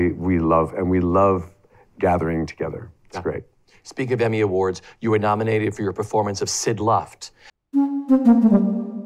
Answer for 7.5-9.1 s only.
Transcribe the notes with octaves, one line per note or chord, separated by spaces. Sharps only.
C#4
C4
A#3
A3
G3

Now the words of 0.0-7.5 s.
we we love and we love gathering together. It's yeah. great. Speaking of Emmy Awards, you were nominated for your performance of Sid Luft